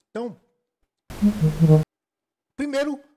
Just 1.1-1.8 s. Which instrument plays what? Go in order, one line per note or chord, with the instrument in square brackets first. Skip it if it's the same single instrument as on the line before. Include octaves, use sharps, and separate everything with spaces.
[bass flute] G#3
D#3
E3
D#3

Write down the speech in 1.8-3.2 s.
primeiro